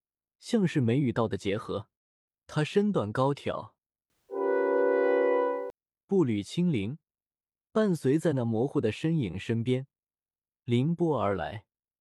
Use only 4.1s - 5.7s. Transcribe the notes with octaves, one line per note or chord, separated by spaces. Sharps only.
C#4 F4 G4 A#4 B4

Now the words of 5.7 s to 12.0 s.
步履轻灵，伴随在那模糊的身影身边，凌波而来，